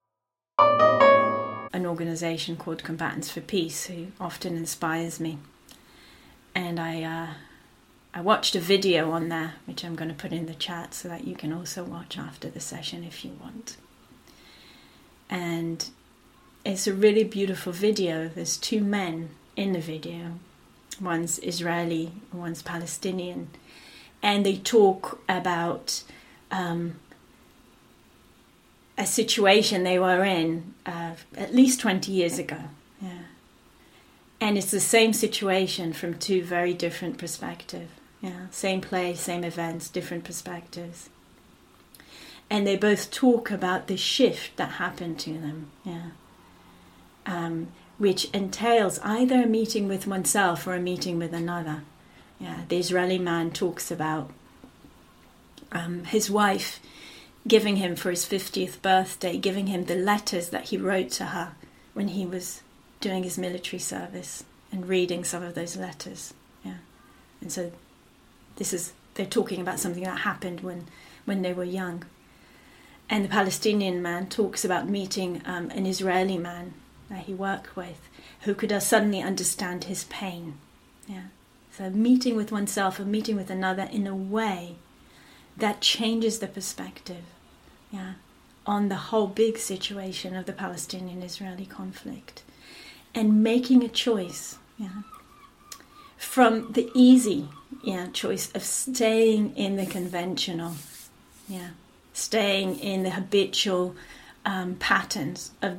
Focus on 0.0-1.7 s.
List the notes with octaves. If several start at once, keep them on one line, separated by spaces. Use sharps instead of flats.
D5
D#5
C#5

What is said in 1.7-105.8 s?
an organization called Combatants for Peace, who often inspires me. And I, uh, I watched a video on there, which I'm going to put in the chat so that you can also watch after the session if you want. And it's a really beautiful video. There's two men in the video. One's Israeli, one's Palestinian, and they talk about um, a situation they were in uh, at least 20 years ago. Yeah. And it's the same situation from two very different perspectives. Yeah, same place, same events, different perspectives. And they both talk about the shift that happened to them. Yeah. Um, which entails either a meeting with oneself or a meeting with another. Yeah, the Israeli man talks about um, his wife giving him for his 50th birthday, giving him the letters that he wrote to her when he was doing his military service and reading some of those letters. Yeah. And so this is they're talking about something that happened when when they were young. And the Palestinian man talks about meeting um, an Israeli man that he worked with who could uh, suddenly understand his pain. Yeah. So meeting with oneself and meeting with another in a way that changes the perspective. Yeah. On the whole big situation of the Palestinian Israeli conflict. And making a choice. Yeah. From the easy yeah, choice of staying in the conventional. Yeah staying in the habitual um, patterns of